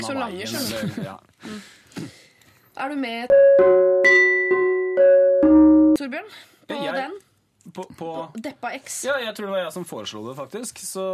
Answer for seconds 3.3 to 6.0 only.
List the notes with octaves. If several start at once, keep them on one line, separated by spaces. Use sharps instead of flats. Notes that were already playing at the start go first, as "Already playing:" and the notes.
Already playing: C#5
F#4
F#4 B6
F#4
C#5
D#4